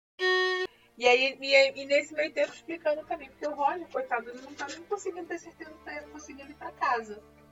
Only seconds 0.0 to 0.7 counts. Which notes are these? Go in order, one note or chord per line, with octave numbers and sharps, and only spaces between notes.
F#4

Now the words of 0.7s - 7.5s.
E aí, e, e nesse meio tempo explicando também, porque o Roger, coitado, ele não tá nem conseguindo ter certeza que tá conseguindo ir pra casa.